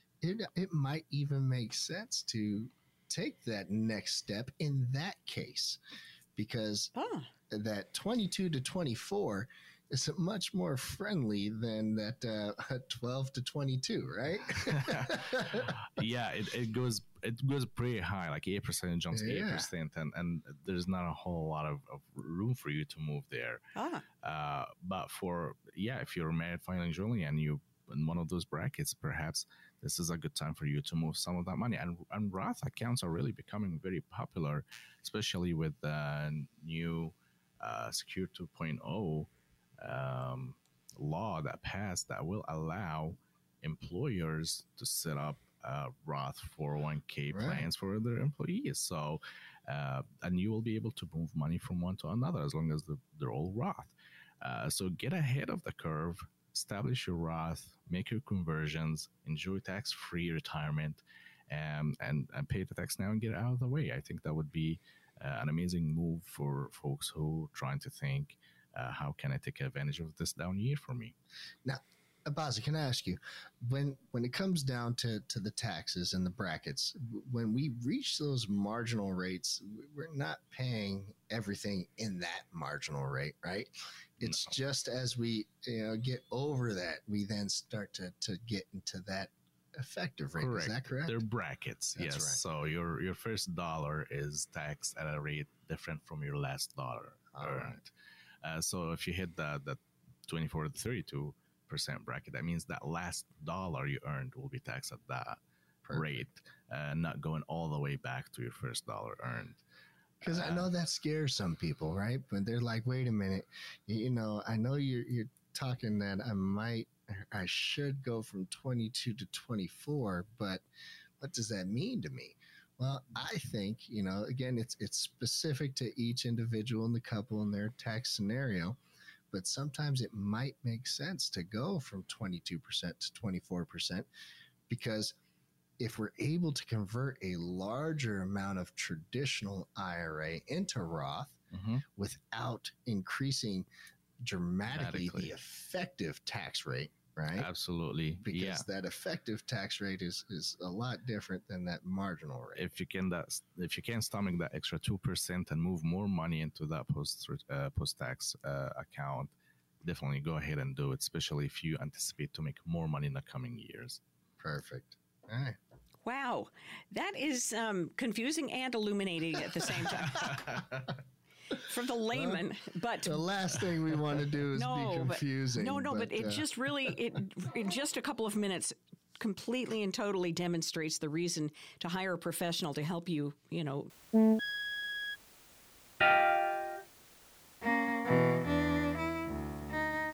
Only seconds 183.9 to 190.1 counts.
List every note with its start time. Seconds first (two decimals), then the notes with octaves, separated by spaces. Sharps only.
184.13 A3
184.39 G#6
186.01 F4 G4 D#5 F5
187.62 A#3 C#4
188.05 B2 E3
188.47 E2 D4
188.98 E4
189.27 D2
189.71 D#4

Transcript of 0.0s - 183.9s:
it it might even make sense to take that next step in that case because Ah, that 22 to 24 is much more friendly than that uh, 12 to 22 right? Yeah, it, it goes it goes pretty high, like eight percent jumps 8% and and there's not a whole lot of, of room for you to move there. ah, Uh, but for yeah, if you're married filing jointly and you in one of those brackets, perhaps this is a good time for you to move some of that money. And and Roth accounts are really becoming very popular, especially with the new uh, Secure 2.0 um, law that passed that will allow employers to set up uh, Roth 401k Right. plans for their employees. So, uh, and you will be able to move money from one to another as long as the, they're all Roth. Uh, so get ahead of the curve, establish your Roth, make your conversions, enjoy tax-free retirement, um, and and pay the tax now and get out of the way. I think that would be uh, an amazing move for folks who are trying to think, uh, how can I take advantage of this down year for me? now Abaza, can I ask you when when it comes down to to the taxes and the brackets when we reach those marginal rates we're not paying everything in that marginal rate right it's just as we you know get over that we then start to to get into that effective rate Correct. is that correct They're brackets. That's yes. right. So your your first dollar is taxed at a rate different from your last dollar All earned. Uh, so if you hit that the twenty four to thirty two percent bracket, that means that last dollar you earned will be taxed at that Perfect. rate, uh, not going all the way back to your first dollar earned. Because I know that scares some people, right? But they're like, wait a minute, you, you know, I know you're you're talking that I might, I should go from 22 to 24, but what does that mean to me? Well, I think you know, again, it's it's specific to each individual and the couple and their tax scenario, but sometimes it might make sense to go from 22% to 24% because if we're able to convert a larger amount of traditional IRA into Roth Mhm. without increasing dramatically, Dramatically. the effective tax rate, right? Absolutely, Because yeah. that effective tax rate is is a lot different than that marginal rate. if you can that if you can stomach that extra two percent and move more money into that post uh, post tax uh, account, definitely go ahead and do it. Especially if you anticipate to make more money in the coming years. Perfect. All right. Wow, that is um, confusing and illuminating at the same time. For the layman, but The last thing we want to do is no, be but- confusing. no, no, but, it uh, just really, it in just a couple of minutes, completely and totally demonstrates the reason to hire a professional to help you, you know,